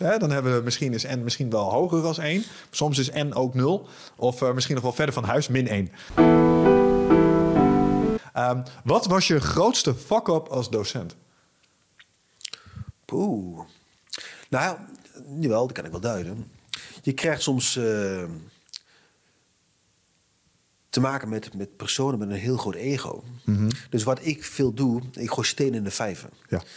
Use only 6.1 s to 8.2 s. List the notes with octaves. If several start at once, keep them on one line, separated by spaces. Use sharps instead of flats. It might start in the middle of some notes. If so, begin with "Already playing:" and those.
E3 B3 E4 A4
G3 B3 G4 B4
E3 G3 E4 A4
D3 G3 B3
A3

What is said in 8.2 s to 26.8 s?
Um, wat was je grootste fuck-up als docent? Oeh. Nou, jawel, dat kan ik wel duiden. Je krijgt soms uh, te maken met, met personen met een heel groot ego. Mm -hmm. Dus wat ik veel doe, ik gooi stenen in de vijver. Ja.